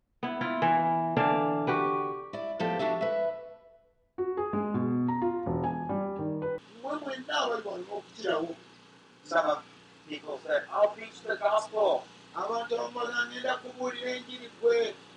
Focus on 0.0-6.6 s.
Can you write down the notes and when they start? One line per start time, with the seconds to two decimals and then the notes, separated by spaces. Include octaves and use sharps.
0.23 B3 E4
0.41 E4 F4
0.62 E3
1.17 D3 E3 D4 F5
1.67 F#4 G4 B4
2.33 E4 D5
2.60 A2 F3 B3 G4 A4 G5
2.79 D4 F#4 G4 A4 E5
3.01 B4 E5
4.18 F#4
4.37 G#4
4.53 G#3
4.74 B2
5.08 A#5
5.22 F4
5.46 E1
5.64 G#5
5.89 G3
6.19 D#3
6.42 B4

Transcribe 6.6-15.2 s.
mmwe mwenna abali wano n'okukirawo Some of people said, I'll preach the gospel. abantu abamala ngenda kubuulira enjiri gwe